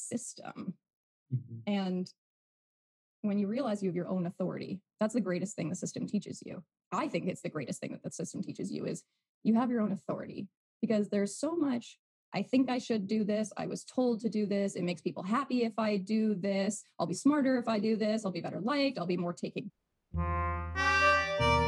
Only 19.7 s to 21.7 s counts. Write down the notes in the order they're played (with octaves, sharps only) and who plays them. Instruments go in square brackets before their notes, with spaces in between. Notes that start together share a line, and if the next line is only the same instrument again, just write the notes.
[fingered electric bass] E2 [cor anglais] F3
[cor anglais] C#4 [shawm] G4
[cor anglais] D5
[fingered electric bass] D#2 B2 [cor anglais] A#4 [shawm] D5